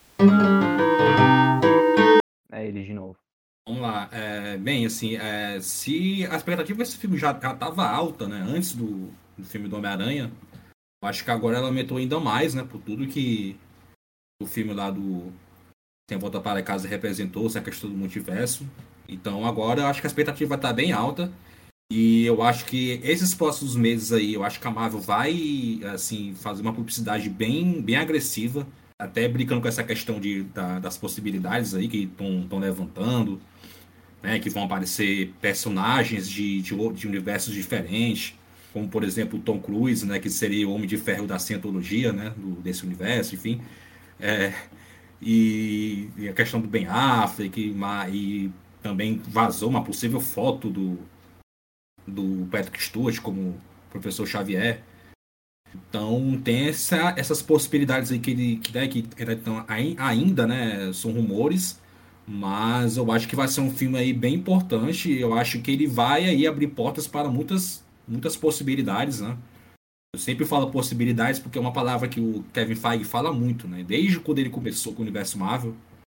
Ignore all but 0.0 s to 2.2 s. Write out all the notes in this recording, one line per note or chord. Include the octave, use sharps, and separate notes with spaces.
G3
G#3 C#4
G#3
G3
F3 D4
E3 D#4
D3
C#3
C3
E3 D#4
A3 D#4